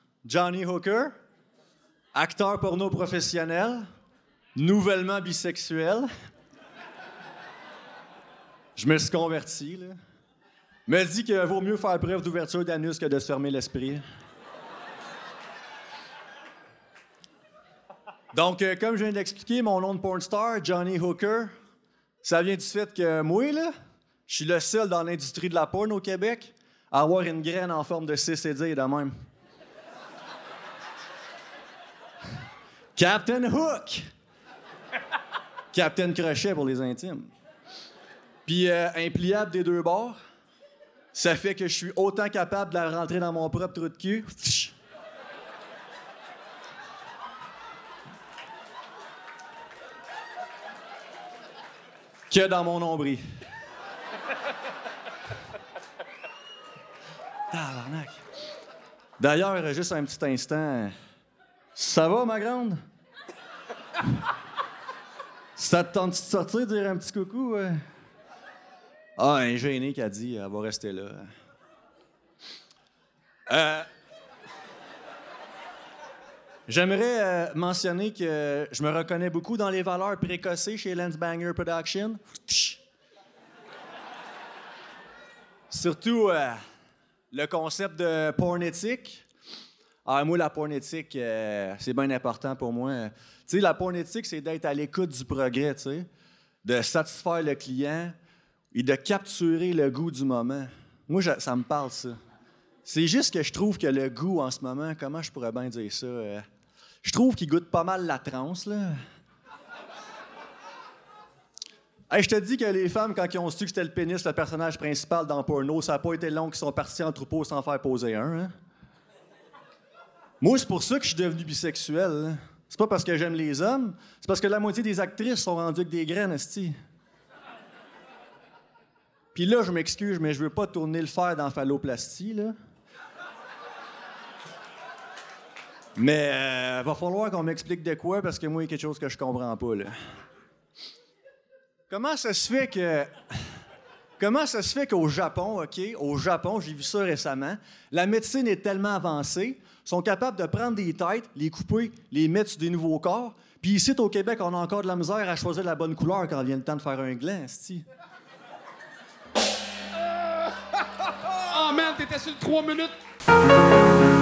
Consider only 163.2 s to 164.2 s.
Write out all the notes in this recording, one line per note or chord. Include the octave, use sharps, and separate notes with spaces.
F2 A#4
C#3
C#5
F3
G#3 C#5
F2
C#3